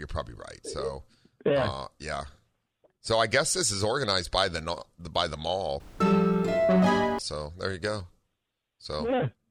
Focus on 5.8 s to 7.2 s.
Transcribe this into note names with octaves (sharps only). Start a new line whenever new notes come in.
F3 G3 A4 E6
F4 E5
F#3
A#3 D4 G4 D#5 G#5 B5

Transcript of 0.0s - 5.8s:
You're probably right. So, Yeah, uh, yeah. So I guess this is organized by the by the mall.